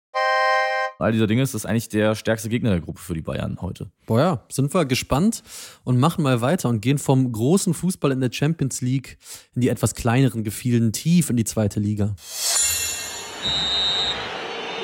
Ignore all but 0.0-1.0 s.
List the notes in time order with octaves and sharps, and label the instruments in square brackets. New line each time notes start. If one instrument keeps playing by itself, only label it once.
[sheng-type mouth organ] C5 D#5 G5 C6